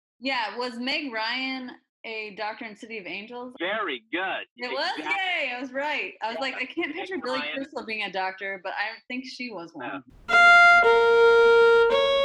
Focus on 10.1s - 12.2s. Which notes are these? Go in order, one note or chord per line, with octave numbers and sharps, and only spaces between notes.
F5
A#4
C#5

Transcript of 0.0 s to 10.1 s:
Yeah, was Meg Ryan a doctor in City of Angels? Very good. It was Exactly. yay! I was right. I was like, I can't Meg picture Billy Ryan. Crystal being a doctor, but I think she was one No.